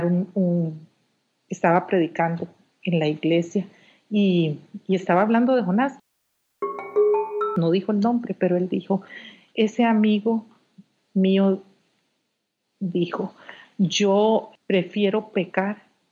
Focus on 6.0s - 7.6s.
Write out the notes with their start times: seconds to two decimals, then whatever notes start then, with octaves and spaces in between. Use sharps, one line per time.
6.62 G4
6.79 G5
6.96 G#4
7.14 A5
7.41 E6